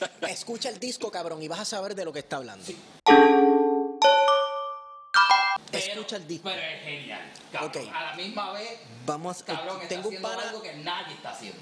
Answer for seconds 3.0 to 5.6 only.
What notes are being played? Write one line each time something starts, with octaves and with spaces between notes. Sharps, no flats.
C#4 D4 G#4 A4 F#5 A5
C#5 A5
D6
B5 D6 F6 G6
G5 B5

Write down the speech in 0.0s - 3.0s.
Escucha el disco, cabrón, y vas a saber de lo que está hablando. Sí,